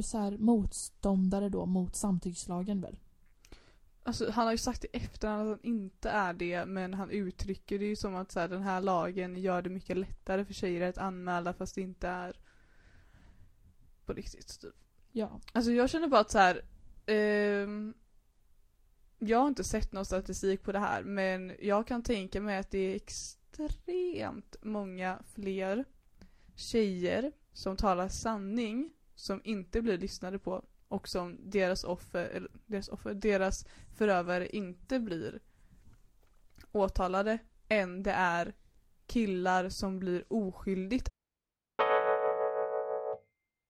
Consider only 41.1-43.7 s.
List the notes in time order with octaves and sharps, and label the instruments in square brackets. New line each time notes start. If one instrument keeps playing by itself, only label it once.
[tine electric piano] A4 B4 C#5 D#5 F#5 G#5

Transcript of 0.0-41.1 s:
så här motståndare då mot samtyckslagen väl? Alltså han har ju sagt i efterhand att han inte är det men han uttrycker det ju som att så här, den här lagen gör det mycket lättare för tjejer att anmäla fast det inte är på riktigt. Typ. Ja. Alltså jag känner bara att så här. ehm, jag har inte sett någon statistik på det här men jag kan tänka mig att det är extremt många fler tjejer som talar sanning som inte blir lyssnade på och som deras offer, eller deras offer, deras förövare inte blir åtalade än det är killar som blir oskyldigt